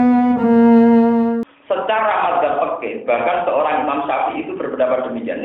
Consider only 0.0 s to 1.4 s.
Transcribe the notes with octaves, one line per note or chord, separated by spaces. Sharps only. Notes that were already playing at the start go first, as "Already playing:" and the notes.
Already playing: B3
A#3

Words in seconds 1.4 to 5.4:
secara mazhab fikih bahkan seorang Imam Syafi'i itu berpendapat demikian.